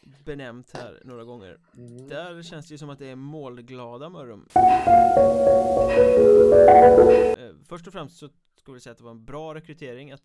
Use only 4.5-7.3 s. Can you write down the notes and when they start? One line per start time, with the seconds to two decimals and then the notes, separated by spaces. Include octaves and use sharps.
4.56 F#5
4.87 F5
5.17 C#5
5.47 C#5
5.77 C#5
5.97 B4
6.17 G#4
6.37 B4
6.52 D5
6.68 F#5
6.82 B4
6.98 A4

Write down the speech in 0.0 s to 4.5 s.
benämnt här några gånger. Mm. Där känns det ju som att det är målglada Mörrum.